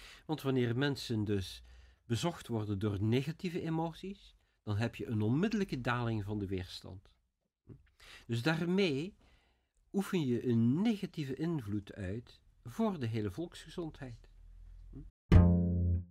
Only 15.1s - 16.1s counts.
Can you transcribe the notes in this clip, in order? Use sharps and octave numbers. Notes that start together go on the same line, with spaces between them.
F2 G#3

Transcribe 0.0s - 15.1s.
Want wanneer mensen dus bezocht worden door negatieve emoties, dan heb je een onmiddellijke daling van de weerstand. Dus daarmee oefen je een negatieve invloed uit voor de hele volksgezondheid.